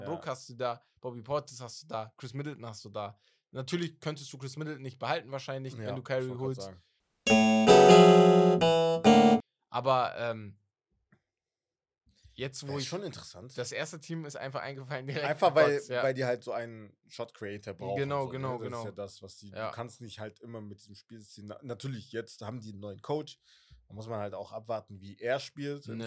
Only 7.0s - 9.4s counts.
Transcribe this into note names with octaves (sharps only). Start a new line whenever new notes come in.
A2 C#5
C#3 F#3 B3 E4 G4 A4
F3 F#3 G#4 E5
E3
A2 D3 A#3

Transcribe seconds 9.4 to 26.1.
Aber ähm, jetzt, wo Wär ich. schon interessant. Das erste Team ist einfach eingefallen direkt. Einfach weil, ja. weil die halt so einen Shot Creator brauchen. Genau, so, genau, ne? Das genau. ist ja das, was die. Ja. Du kannst nicht halt immer mit diesem na- Natürlich, jetzt haben die einen neuen Coach. Da muss man halt auch abwarten, wie er spielt im Ja.